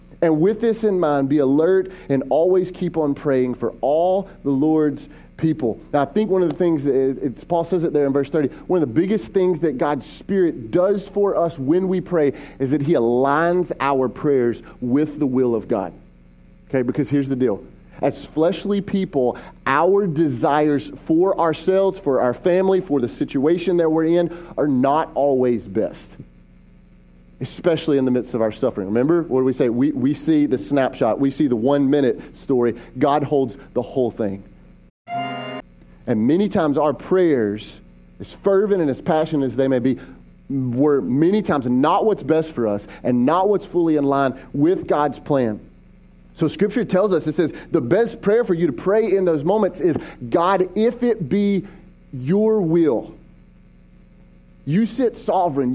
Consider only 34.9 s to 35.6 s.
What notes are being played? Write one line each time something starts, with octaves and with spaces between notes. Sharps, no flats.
C3 G#3 B3 F5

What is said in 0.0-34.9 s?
And with this in mind, be alert and always keep on praying for all the Lord's people. Now, I think one of the things that Paul says it there in verse 30, one of the biggest things that God's Spirit does for us when we pray is that He aligns our prayers with the will of God. Okay, because here's the deal. As fleshly people, our desires for ourselves, for our family, for the situation that we're in are not always best especially in the midst of our suffering. Remember, what do we say? We, we see the snapshot, we see the one minute story. God holds the whole thing.